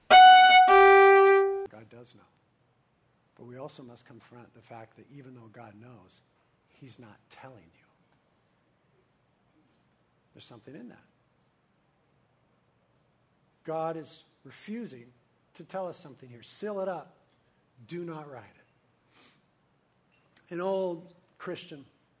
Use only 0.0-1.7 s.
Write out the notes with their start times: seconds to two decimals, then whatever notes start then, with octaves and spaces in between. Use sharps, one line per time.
0.10 F#5
0.68 G4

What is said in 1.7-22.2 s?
God does know. But we also must confront the fact that even though God knows, He's not telling you. There's something in that. God is refusing to tell us something here. Seal it up. Do not write it. An old Christian,